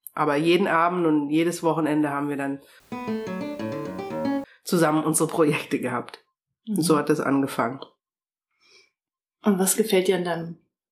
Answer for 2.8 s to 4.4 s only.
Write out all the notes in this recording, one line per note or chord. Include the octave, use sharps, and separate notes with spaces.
B3
A3
F#3
D4
A2
D3
F#2
G4
D#2
C#4